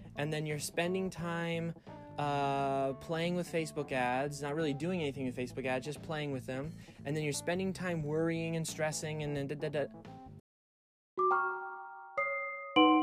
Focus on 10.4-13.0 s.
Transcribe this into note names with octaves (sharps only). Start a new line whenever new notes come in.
F#4 D6
G5 A#5 C#6 F6
C#5 D#6 C7
D#4 B4 F#5 C6 D7 F#7